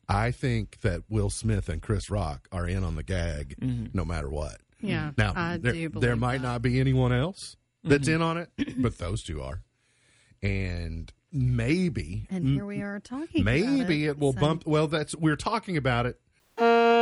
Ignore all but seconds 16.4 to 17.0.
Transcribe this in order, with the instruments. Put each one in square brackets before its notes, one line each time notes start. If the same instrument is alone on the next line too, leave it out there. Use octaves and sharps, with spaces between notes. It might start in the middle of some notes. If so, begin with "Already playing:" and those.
[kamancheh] A#3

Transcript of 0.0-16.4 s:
I think that Will Smith and Chris Rock are in on the gag mm-hmm. no matter what. Yeah, mm-hmm. Now, I there, do there might that. not be anyone else that's in mm-hmm. on it, but those two are. And maybe, And here we are talking. maybe about it will so- bump. Well, that's we're talking about it,